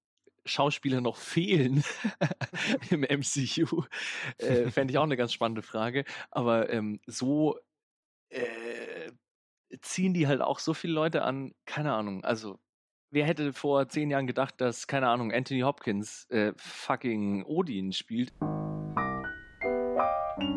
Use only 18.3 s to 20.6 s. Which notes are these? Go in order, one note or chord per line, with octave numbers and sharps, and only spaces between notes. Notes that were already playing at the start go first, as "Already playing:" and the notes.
G#1
C2 D6 A#6
F#6
B3 G4 E5 C7
C#5 D#5 F5 G5 D6
G2 C#4 F7